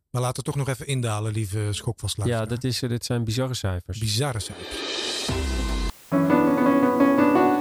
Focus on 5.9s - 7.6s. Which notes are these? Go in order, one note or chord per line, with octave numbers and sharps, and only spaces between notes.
F#2 E3 C#4
B3 D4
C#4
B3
C#4
B3
C#4
B3 D4
D4 F#4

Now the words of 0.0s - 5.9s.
Maar laten we toch nog even indalen, lieve schokvastluisteraar. Ja, dat is, dit zijn bizarre cijfers. Bizarre cijfers.